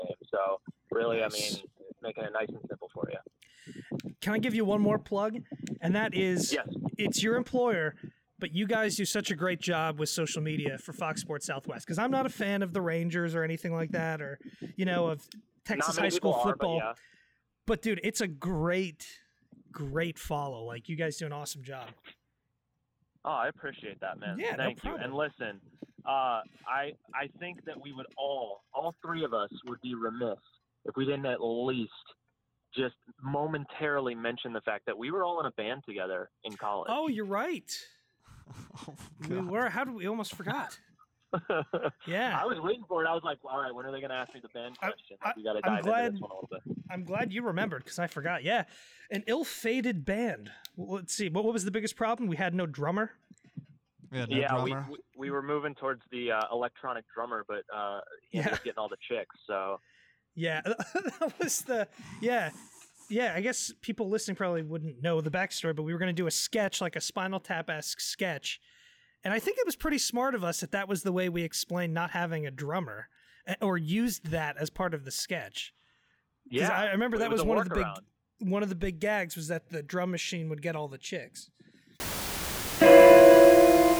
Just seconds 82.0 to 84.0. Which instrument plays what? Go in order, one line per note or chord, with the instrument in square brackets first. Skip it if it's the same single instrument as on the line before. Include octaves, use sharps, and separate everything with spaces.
[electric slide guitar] E4 F4 B4 [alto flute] C#5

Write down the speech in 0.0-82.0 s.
name. So really I mean making it nice and simple for you. Can I give you one more plug? And that is Yes. it's your employer, but you guys do such a great job with social media for Fox Sports Southwest. Because I'm not a fan of the Rangers or anything like that, or you know of Texas high school people are, football. but yeah. But dude, it's a great, great follow. Like you guys do an awesome job. Oh, I appreciate that, man. Yeah, no Thank you. problem. And listen, uh, I I think that we would all, all three of us, would be remiss if we didn't at least just momentarily mention the fact that we were all in a band together in college. Oh, you're right. Oh, We were. How did we almost forgot? Yeah. I was waiting for it. I was like, all right, when are they going to ask me the band question? I- we got to I'm dive glad- into this one a little bit. I'm glad you remembered because I forgot. Yeah, an ill-fated band. Well, Let's see. What, what was the biggest problem? We had no drummer. Yeah, no yeah, we, drummer. we we were moving towards the uh, electronic drummer, but uh, he ended Yeah. up getting all the chicks. So Yeah, that was the yeah. Yeah, I guess people listening probably wouldn't know the backstory, but we were going to do a sketch, like a Spinal Tap esque sketch. And I think it was pretty smart of us that that was the way we explained not having a drummer eh, or used that as part of the sketch. yeah, I remember that was, a one of the big one of the big gags was that the drum machine would get all the chicks.